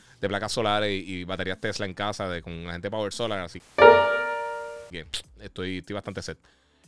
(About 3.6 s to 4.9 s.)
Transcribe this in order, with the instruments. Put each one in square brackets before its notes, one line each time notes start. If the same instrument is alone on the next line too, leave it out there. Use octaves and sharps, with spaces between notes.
[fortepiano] A#4 D5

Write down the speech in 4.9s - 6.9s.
que estoy, estoy bastante set.